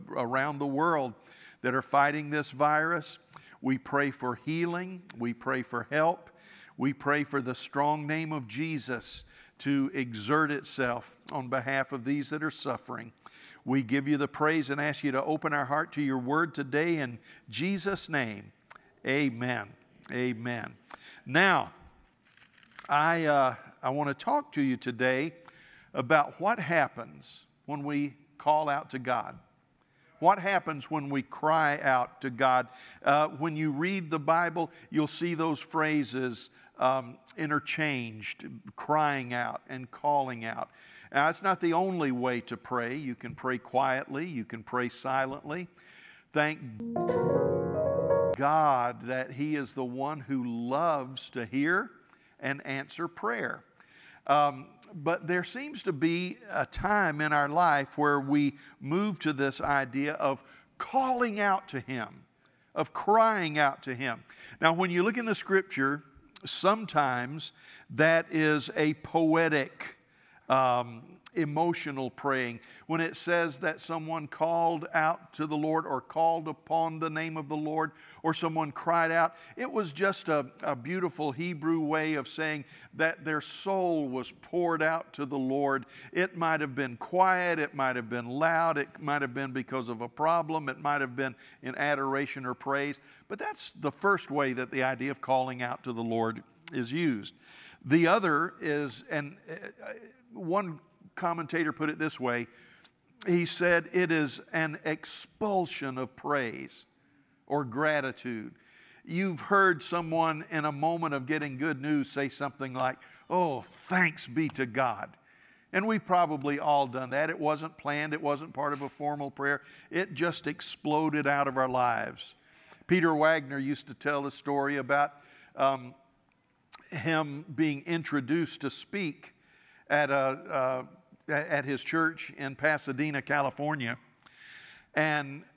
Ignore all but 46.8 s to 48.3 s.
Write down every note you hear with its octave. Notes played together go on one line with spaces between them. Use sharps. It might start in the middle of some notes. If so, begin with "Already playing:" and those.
Already playing: A#3
F3 F4
B4
F#4 A#4
C#3
C#5
G#4 B4
F3
F3 D#5
C#5
F3 B4
A#4 C#5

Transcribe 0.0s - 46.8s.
around the world that are fighting this virus. We pray for healing, we pray for help, we pray for the strong name of Jesus to exert itself on behalf of these that are suffering. We give you the praise and ask you to open our heart to your word today in Jesus' name. Amen. Amen. Now, I, uh, I want to talk to you today about what happens when we call out to God. What happens when we cry out to God? Uh, when you read the Bible, you'll see those phrases um, interchanged, crying out and calling out. Now, it's not the only way to pray. You can pray quietly, you can pray silently. Thank